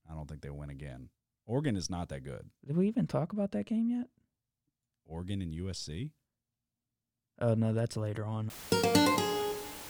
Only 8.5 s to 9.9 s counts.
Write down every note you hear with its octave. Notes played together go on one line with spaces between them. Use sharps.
A#4
A#3
D4
C5
G#4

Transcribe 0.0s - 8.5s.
I don't think they win again. Oregon is not that good. Did we even talk about that game yet? Oregon and USC. Oh no, that's later on.